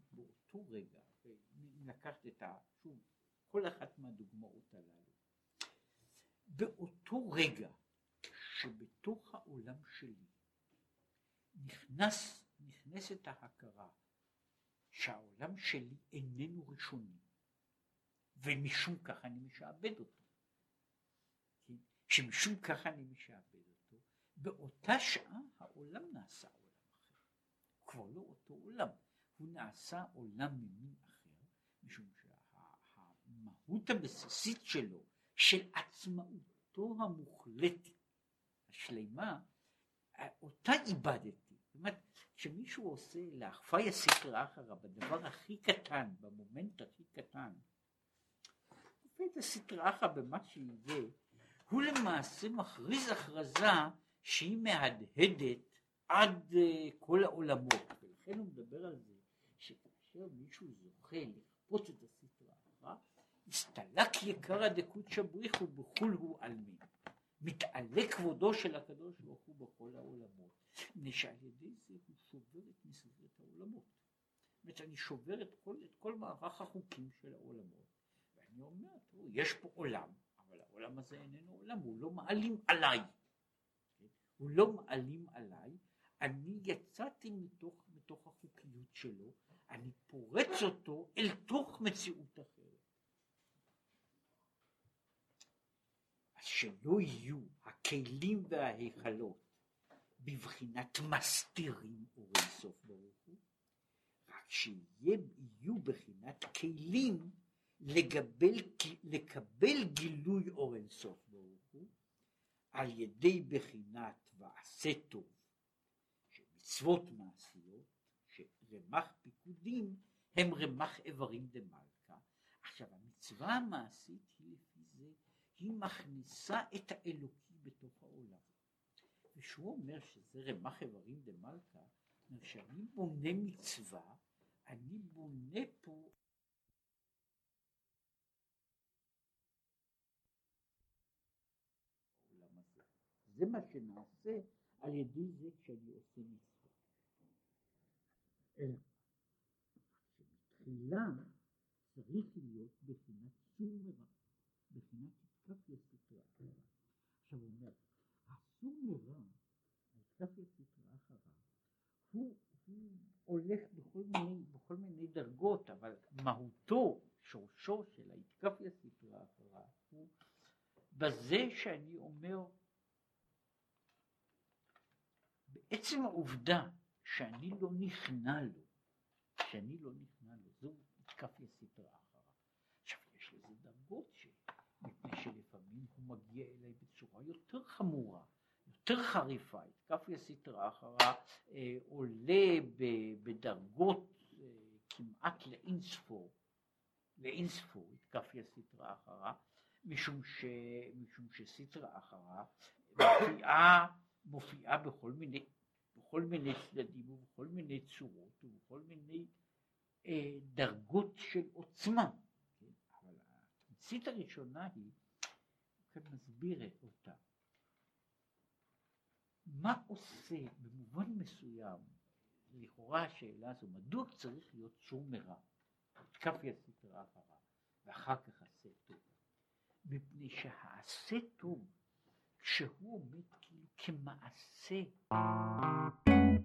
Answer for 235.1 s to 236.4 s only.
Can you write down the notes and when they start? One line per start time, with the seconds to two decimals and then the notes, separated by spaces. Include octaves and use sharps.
235.11 A2 F3
235.59 C3 D#3
236.07 F2 G#3 A3 C#4 B4 F#5